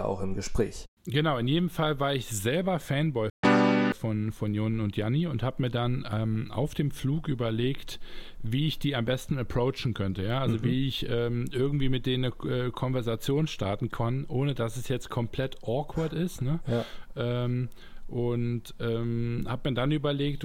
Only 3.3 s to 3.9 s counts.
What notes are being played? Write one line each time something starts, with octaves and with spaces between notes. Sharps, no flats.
B2 G3 B3 D4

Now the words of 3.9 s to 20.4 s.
von, von Jon und Janni und habe mir dann ähm, auf dem Flug überlegt, wie ich die am besten approachen könnte. Ja? Also mhm. wie ich ähm, irgendwie mit denen eine äh, Konversation starten kann, ohne dass es jetzt komplett awkward ist. Ne? Ja. Ähm, und ähm, habe mir dann überlegt,